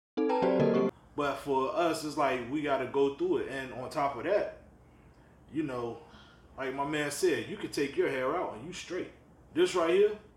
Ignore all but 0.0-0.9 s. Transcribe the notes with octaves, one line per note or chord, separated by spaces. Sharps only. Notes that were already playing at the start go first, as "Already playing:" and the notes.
C4 D#4 A4
B4 G5 A5 A#5
F#3 C4 F#4 G4 C5 D5
D3 A#3 F#4 A4 A#4 D#5
G3 A#3 C4 G4 C#6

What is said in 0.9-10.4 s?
But for us, it's like we gotta go through it. And on top of that, you know, like my man said, you can take your hair out and you straight. This right here,